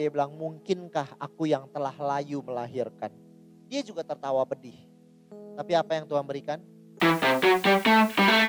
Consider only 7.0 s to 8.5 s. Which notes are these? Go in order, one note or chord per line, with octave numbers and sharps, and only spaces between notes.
E3
C3
F#3
G3
A3
G3
A3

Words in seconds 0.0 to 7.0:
dia bilang mungkinkah aku yang telah layu melahirkan. Dia juga tertawa pedih. Tapi apa yang Tuhan berikan?